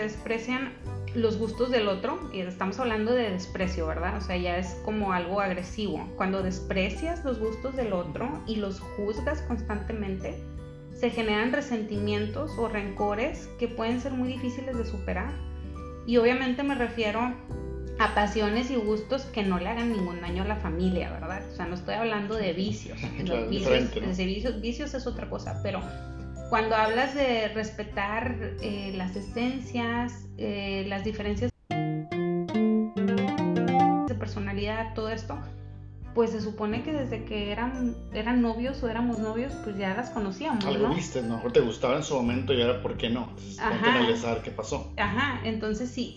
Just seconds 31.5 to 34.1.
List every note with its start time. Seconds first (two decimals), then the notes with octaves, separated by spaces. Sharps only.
31.70 D#3 F4
32.12 F3 F4
32.48 D#4
32.54 A3 F4
32.96 G3 A3
33.08 A#3
33.17 C4
33.28 D4
33.38 F3 D#4
33.56 A#3
33.68 C4
33.79 D4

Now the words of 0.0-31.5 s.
desprecian los gustos del otro, y estamos hablando de desprecio, ¿verdad? O sea, ya es como algo agresivo. Cuando desprecias los gustos del otro y los juzgas constantemente, se generan resentimientos o rencores que pueden ser muy difíciles de superar. Y obviamente me refiero a pasiones y gustos que no le hagan ningún daño a la familia, ¿verdad? O sea, no estoy hablando de vicios. Claro, vicios, ¿no? vicios, vicios es otra cosa, pero cuando hablas de respetar eh, las esencias, eh, las diferencias